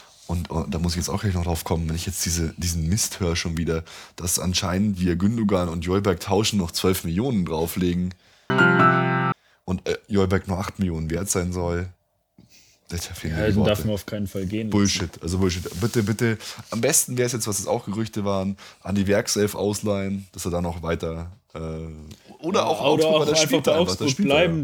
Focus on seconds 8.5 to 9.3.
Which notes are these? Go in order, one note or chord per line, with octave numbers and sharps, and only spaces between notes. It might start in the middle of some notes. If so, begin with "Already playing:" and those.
Already playing: C3 G3 F#6
F3 F6
C3 E6